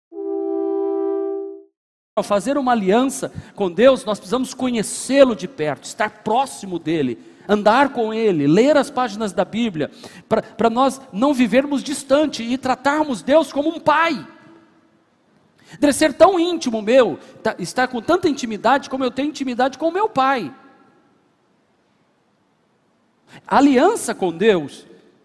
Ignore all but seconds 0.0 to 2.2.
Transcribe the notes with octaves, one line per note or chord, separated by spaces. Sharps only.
E4 G4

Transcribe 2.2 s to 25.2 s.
Ao fazer uma aliança com Deus, nós precisamos conhecê-lo de perto, estar próximo dEle, andar com Ele, ler as páginas da Bíblia, para nós não vivermos distante e tratarmos Deus como um pai. Deve ser tão íntimo meu, tá, estar com tanta intimidade como eu tenho intimidade com meu pai. Aliança com Deus